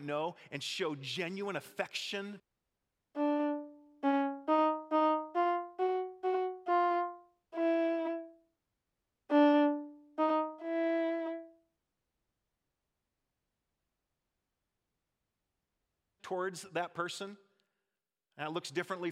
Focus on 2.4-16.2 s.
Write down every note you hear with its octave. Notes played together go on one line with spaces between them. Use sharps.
D4
C#4
D#4
D#4
F4
F#4
F#4
F4
E4
D4
D#4
E4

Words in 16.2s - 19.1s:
towards that person? That looks differently